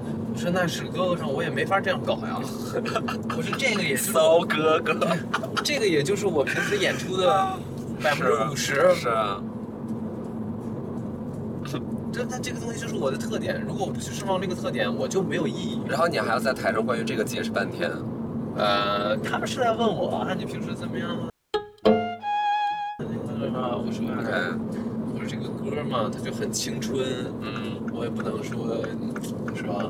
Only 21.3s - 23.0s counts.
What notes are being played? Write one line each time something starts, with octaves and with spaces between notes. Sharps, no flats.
G#4
G#2 A3 F5
G#5